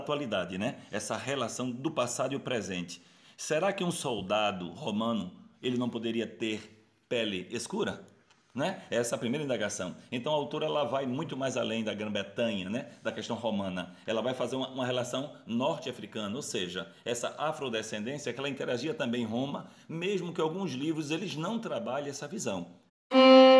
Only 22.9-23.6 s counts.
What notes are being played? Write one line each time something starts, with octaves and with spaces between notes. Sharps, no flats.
C4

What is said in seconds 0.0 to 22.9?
atualidade, né? Essa relação do passado e o presente. Será que um soldado romano ele não poderia ter pele escura? Né? Essa é a primeira indagação. Então a autora ela vai muito mais além da Grã-Bretanha, né? da questão romana. Ela vai fazer uma, uma relação norte-africana, ou seja, essa afrodescendência que ela interagia também em Roma, mesmo que alguns livros eles não trabalhem essa visão.